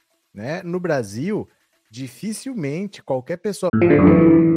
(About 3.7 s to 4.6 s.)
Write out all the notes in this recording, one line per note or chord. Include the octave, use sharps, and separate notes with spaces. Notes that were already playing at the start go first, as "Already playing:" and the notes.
A2
F3
D3
F#2
E3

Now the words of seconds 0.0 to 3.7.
Né? No Brasil, dificilmente qualquer pessoa